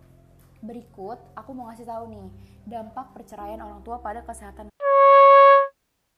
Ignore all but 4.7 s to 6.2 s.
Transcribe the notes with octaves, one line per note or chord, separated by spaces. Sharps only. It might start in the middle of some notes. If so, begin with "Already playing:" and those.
C#5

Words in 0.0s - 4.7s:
Berikut, aku mau ngasih tahu nih, dampak perceraian orang tua pada kesehatan